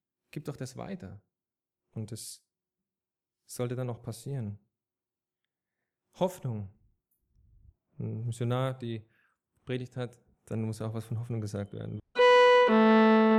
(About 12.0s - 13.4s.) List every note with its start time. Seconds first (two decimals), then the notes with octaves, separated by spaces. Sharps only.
12.17 B4
12.70 A3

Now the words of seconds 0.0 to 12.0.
Gib doch das weiter. Und das sollte dann auch passieren. Hoffnung. Ein Missionar, die predigt hat, dann muss auch was von Hoffnung gesagt werden.